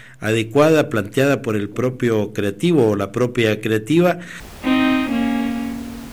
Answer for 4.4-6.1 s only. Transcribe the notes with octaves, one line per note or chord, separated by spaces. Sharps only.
C4 D#4
A#3 C#4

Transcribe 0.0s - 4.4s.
adecuada planteada por el propio creativo o la propia creativa.